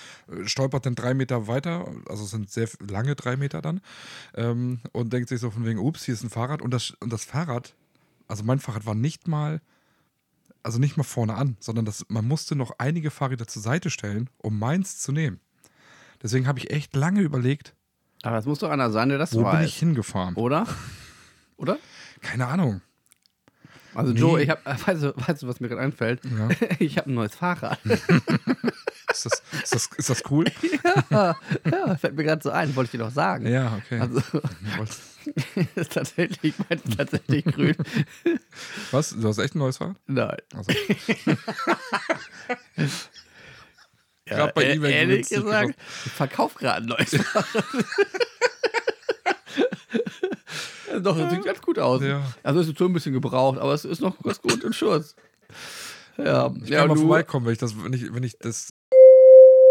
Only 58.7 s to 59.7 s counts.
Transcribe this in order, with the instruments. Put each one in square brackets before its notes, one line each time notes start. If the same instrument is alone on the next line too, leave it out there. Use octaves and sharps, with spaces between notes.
[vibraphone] C5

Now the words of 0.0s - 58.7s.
äh, stolpert dann drei Meter weiter, also es sind sehr lange drei Meter dann ähm, und denkt sich so von wegen, ups, hier ist ein Fahrrad und das, und das Fahrrad, also mein Fahrrad war nicht mal, also nicht mal vorne an, sondern das, man musste noch einige Fahrräder zur Seite stellen, um meins zu nehmen. Deswegen habe ich echt lange überlegt, Aber es muss doch einer sein, der das wo bin weiß. ich hingefahren. Oder? Oder? Keine Ahnung. Also Nee. Joe, ich hab, weißt du, weißt du, was mir gerade einfällt? Ja. Ich habe ein neues Fahrrad. Ist das, ist das, ist das cool? ja, fällt mir gerade so ein, wollte ich dir doch sagen. Ja, okay. Also, ist tatsächlich, meins ist tatsächlich grün. Was? Du hast echt ein neues Fahrrad? Nein. Also, Ja, Grad bei äh, eBay ehrlich gesagt, ich verkaufe gerade Fahrrad. Doch, das sieht ganz gut aus. Ja. Also es ist schon ein bisschen gebraucht, aber es ist noch ganz gut in Schuss. Ja, ich ja kann mal du, vorbeikommen, wenn ich das, wenn ich, wenn ich das,